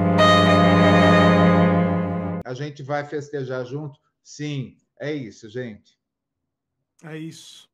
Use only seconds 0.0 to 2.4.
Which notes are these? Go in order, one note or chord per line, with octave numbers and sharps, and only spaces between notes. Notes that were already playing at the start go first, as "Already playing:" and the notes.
Already playing: G2 F3 G#3
D#5
D#5